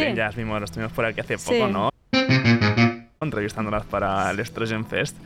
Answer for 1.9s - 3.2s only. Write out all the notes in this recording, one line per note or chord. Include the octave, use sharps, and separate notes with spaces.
C4
C3
A#2
G#2
A#2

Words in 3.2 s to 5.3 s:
Entrevistándolas para el Estrogen Fest.